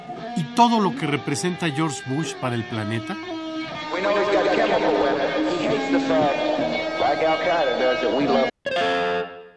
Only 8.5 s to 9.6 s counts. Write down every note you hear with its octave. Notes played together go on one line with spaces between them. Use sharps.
A4 C5 C#5 F5